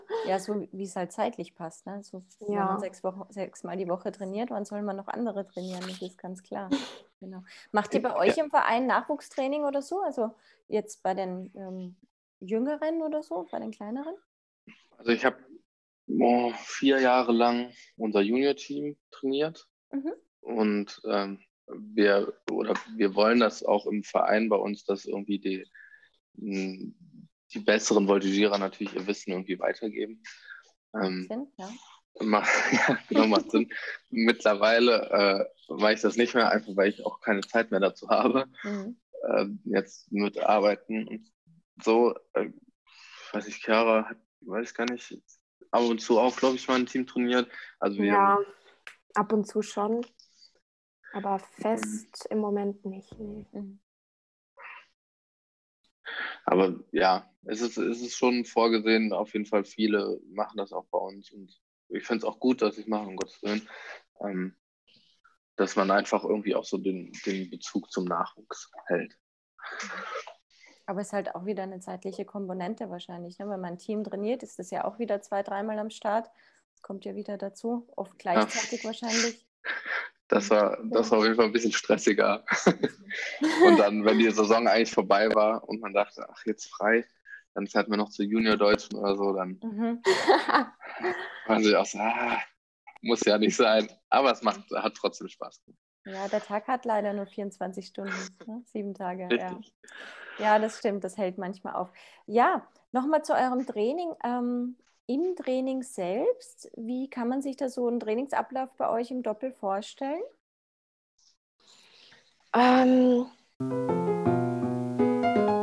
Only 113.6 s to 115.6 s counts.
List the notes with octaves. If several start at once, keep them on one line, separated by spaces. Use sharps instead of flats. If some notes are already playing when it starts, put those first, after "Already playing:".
Already playing: C3
B4
F3 A4
G#4
B2 F4
B2
B3 G#4
F5
G#3
G#5